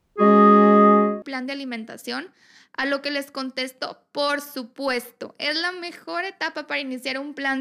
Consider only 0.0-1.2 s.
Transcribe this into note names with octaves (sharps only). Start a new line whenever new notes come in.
G#3 C#4 F#4 G#4 D#5